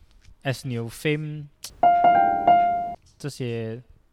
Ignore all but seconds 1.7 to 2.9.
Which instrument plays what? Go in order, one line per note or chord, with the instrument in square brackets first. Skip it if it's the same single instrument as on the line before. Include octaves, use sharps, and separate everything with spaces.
[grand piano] F5
F5
G5
F5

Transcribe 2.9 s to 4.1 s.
这些